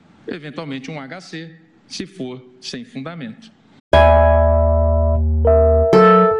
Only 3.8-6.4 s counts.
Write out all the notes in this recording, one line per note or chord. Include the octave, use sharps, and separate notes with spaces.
D#2 D5 E5 G#5 B5
A#4 E5
F#3 A4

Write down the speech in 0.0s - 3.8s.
eventualmente um HC, se for sem fundamento.